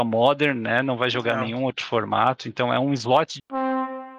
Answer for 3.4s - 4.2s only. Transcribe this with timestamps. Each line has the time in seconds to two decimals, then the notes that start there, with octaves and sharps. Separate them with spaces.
3.53 C4